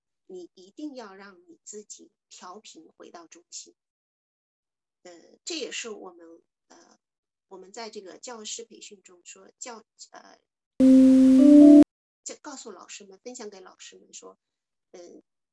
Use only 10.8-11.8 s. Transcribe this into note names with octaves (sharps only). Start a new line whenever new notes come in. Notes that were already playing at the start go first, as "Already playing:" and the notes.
Already playing: C4 C5
D4 D5
D4 D5
E4 E5